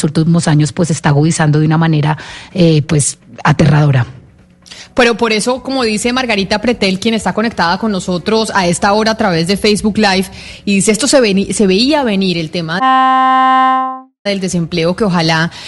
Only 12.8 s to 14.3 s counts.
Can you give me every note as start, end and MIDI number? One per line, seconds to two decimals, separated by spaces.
12.81 14.03 60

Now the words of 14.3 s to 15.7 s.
del desempleo, que ojalá